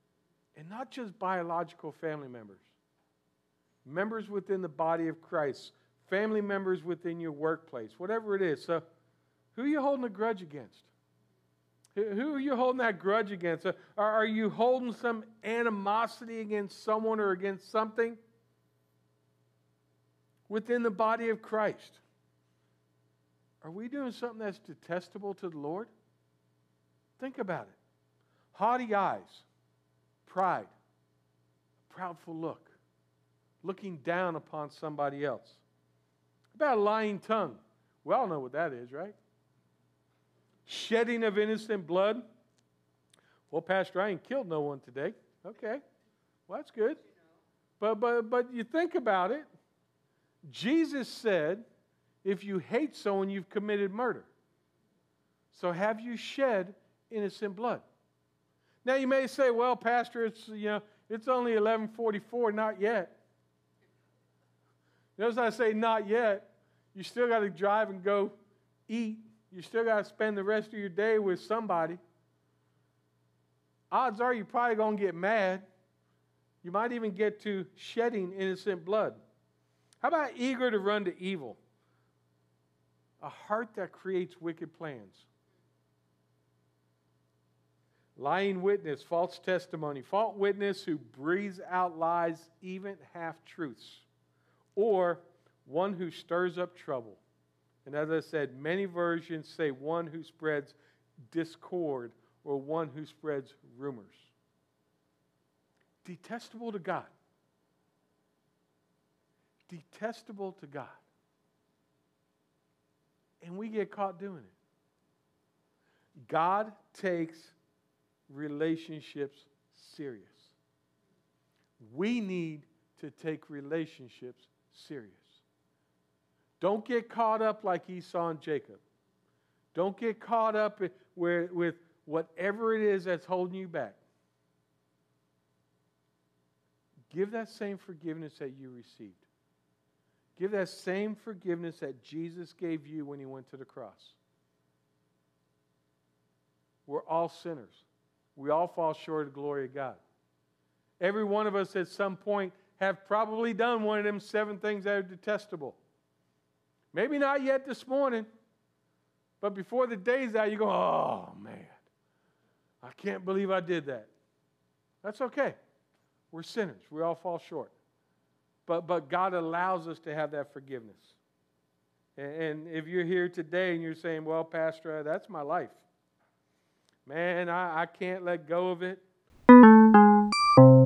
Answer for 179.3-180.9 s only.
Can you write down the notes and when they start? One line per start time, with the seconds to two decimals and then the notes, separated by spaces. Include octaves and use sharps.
179.49 B3
179.63 A3
179.94 G#3
180.32 D6
180.57 C3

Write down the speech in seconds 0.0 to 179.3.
And not just biological family members, members within the body of Christ, family members within your workplace, whatever it is. So, who are you holding a grudge against? Who are you holding that grudge against? Are you holding some animosity against someone or against something? Within the body of Christ. Are we doing something that's detestable to the Lord? Think about it. Haughty eyes, pride, a proudful look, looking down upon somebody else. About a lying tongue. We all know what that is, right? Shedding of innocent blood. Well, Pastor, I ain't killed no one today. Okay. Well, that's good. But, but, but you think about it. Jesus said, if you hate someone, you've committed murder. So have you shed innocent blood? Now you may say, well, Pastor, it's, you know, it's only 1144, not yet. Notice I say not yet. You still got to drive and go eat. You still got to spend the rest of your day with somebody. Odds are you're probably going to get mad. You might even get to shedding innocent blood. How about eager to run to evil? A heart that creates wicked plans. Lying witness, false testimony, false witness who breathes out lies, even half truths. Or one who stirs up trouble. And as I said, many versions say one who spreads discord or one who spreads rumors detestable to God. Detestable to God. And we get caught doing it. God takes relationships serious. We need to take relationships serious. Don't get caught up like Esau and Jacob. Don't get caught up with whatever it is that's holding you back. Give that same forgiveness that you received. Give that same forgiveness that Jesus gave you when he went to the cross. We're all sinners. We all fall short of the glory of God. Every one of us at some point have probably done one of them seven things that are detestable. Maybe not yet this morning, but before the day's out, you go, oh man, I can't believe I did that. That's okay. We're sinners. We all fall short. But, but God allows us to have that forgiveness. And, if you're here today and you're saying, well, Pastor, that's my life. Man, I, I can't let go of it.